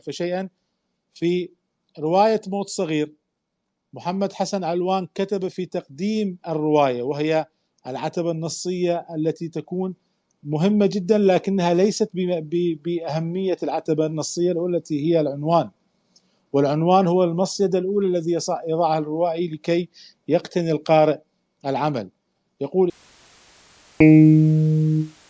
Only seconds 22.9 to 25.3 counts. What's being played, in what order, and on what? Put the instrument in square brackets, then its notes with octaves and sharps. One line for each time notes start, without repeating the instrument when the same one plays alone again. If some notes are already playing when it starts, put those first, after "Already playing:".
[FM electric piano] D#3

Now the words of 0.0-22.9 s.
فشيئا. في رواية موت صغير محمد حسن علوان كتب في تقديم الرواية وهي العتبة النصية التي تكون مهمة جدا لكنها ليست بأهمية العتبة النصية التي هي العنوان. والعنوان هو المصيده الأولى الذي يضعها الروائي لكي يقتني القارئ. العمل. يقول